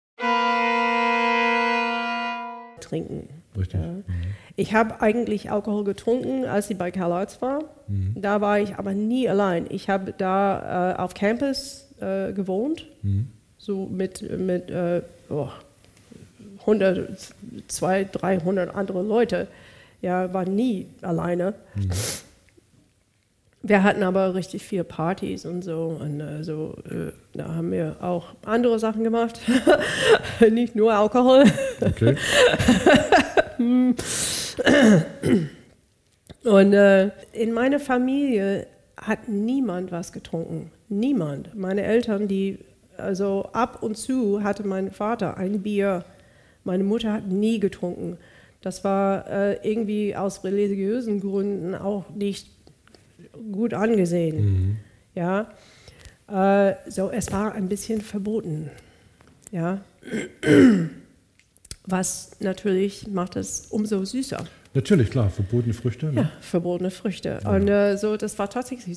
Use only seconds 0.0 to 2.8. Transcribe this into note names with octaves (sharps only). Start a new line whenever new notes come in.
A#3 B4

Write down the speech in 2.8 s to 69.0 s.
trinken. Richtig. Ja. Mhm. Ich habe eigentlich Alkohol getrunken, als ich bei CalArts war. Mhm. Da war ich aber nie allein. Ich habe da äh, auf Campus äh, gewohnt, mhm. so mit, mit äh, oh, 100, 200, 300 andere Leute. Ja, war nie alleine. Mhm. Wir hatten aber richtig viele Partys und so. Und äh, so, äh, da haben wir auch andere Sachen gemacht. Nicht nur Alkohol. Okay. Und äh, in meiner Familie hat niemand was getrunken. Niemand. Meine Eltern, die, also ab und zu hatte mein Vater ein Bier. Meine Mutter hat nie getrunken. Das war äh, irgendwie aus religiösen Gründen auch nicht gut angesehen. Mhm. Ja. Äh, so, es war ein bisschen verboten. Ja was natürlich macht es umso süßer. Natürlich, klar, verbotene Früchte. Ne? Ja, verbotene Früchte. Ja. Und äh, so, das war tatsächlich